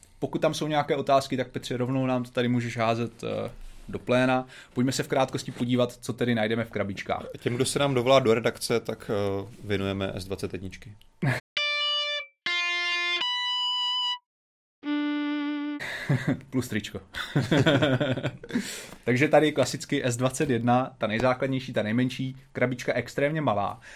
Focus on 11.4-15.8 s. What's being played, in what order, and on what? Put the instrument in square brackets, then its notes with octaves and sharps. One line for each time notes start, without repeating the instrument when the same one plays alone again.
[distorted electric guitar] D5
F4
B5
[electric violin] D4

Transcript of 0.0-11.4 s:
Pokud tam jsou nějaké otázky, tak Petře, rovnou nám to tady můžeš házet eh, do pléna. Pojďme se v krátkosti podívat, co tedy najdeme v krabičkách. Těm, kdo se nám dovolá do redakce, tak uh, věnujeme S21.